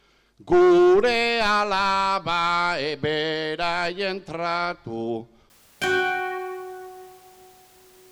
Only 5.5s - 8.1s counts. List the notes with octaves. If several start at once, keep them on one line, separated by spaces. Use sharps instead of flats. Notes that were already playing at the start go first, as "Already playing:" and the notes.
F#4 G5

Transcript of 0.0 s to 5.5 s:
gure alaba eberaien tratu,